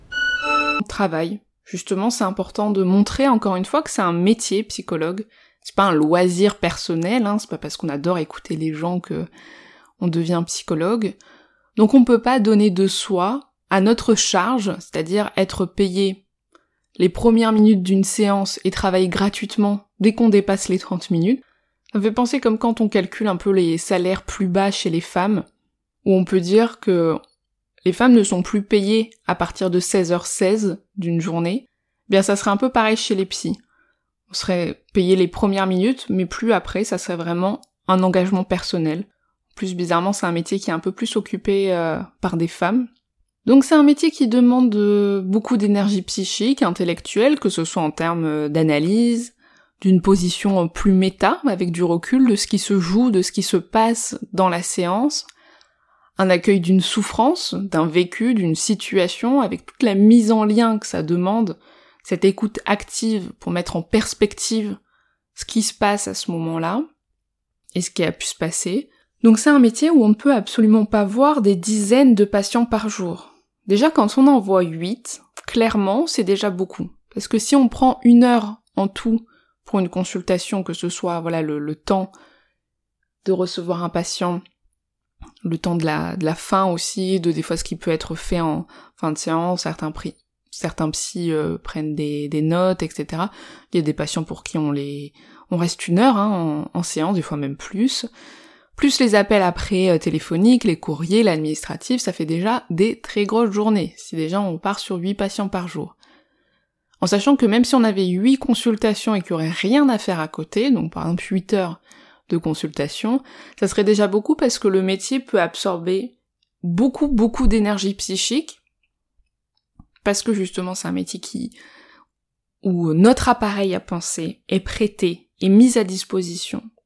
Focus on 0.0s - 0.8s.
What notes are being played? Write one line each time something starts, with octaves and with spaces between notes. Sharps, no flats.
F#6
D4 A4 E6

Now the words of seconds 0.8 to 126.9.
de travail. Justement, c'est important de montrer encore une fois que c'est un métier psychologue. C'est pas un loisir personnel, hein, c'est pas parce qu'on adore écouter les gens que on devient psychologue. Donc on peut pas donner de soi à notre charge, c'est-à-dire être payé les premières minutes d'une séance et travailler gratuitement dès qu'on dépasse les 30 minutes. Ça fait penser comme quand on calcule un peu les salaires plus bas chez les femmes, où on peut dire que les femmes ne sont plus payées à partir de 16h16 d'une journée, eh bien ça serait un peu pareil chez les psys. On serait payé les premières minutes, mais plus après, ça serait vraiment un engagement personnel. Plus bizarrement, c'est un métier qui est un peu plus occupé euh, par des femmes. Donc c'est un métier qui demande euh, beaucoup d'énergie psychique, intellectuelle, que ce soit en termes euh, d'analyse, d'une position plus méta, avec du recul de ce qui se joue, de ce qui se passe dans la séance, un accueil d'une souffrance, d'un vécu, d'une situation, avec toute la mise en lien que ça demande, cette écoute active pour mettre en perspective ce qui se passe à ce moment-là, et ce qui a pu se passer. Donc c'est un métier où on ne peut absolument pas voir des dizaines de patients par jour. Déjà quand on en voit 8, clairement c'est déjà beaucoup. Parce que si on prend une heure en tout pour une consultation, que ce soit voilà le, temps de recevoir un patient, le temps de la, fin aussi, de des fois ce qui peut être fait en fin de séance, certains prix, certains psys euh, prennent des, notes, etc. Il y a des patients pour qui on les, on reste une heure hein, en, séance, des fois même plus. Plus les appels après euh, téléphoniques, les courriers, l'administratif, ça fait déjà des très grosses journées. Si déjà on part sur 8 patients par jour en sachant que même si on avait 8 consultations et qu'il n'y aurait rien à faire à côté, donc par exemple 8 heures de consultation, ça serait déjà beaucoup parce que le métier peut absorber beaucoup beaucoup d'énergie psychique, parce que justement c'est un métier qui où notre appareil à penser est prêté et mis à disposition